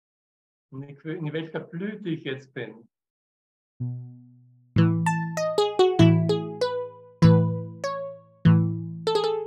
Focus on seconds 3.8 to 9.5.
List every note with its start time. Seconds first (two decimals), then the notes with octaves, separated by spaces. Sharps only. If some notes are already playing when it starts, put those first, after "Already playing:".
Already playing: B2
4.76 A2 E3
5.06 A5
5.37 D#5
5.58 G#4
5.79 F#4
5.99 A2 E3 E4
6.29 G#4
6.61 B4
7.22 A2 E3 B4
7.84 C#5
8.45 A2 E3
9.07 A4
9.15 G#4
9.24 A4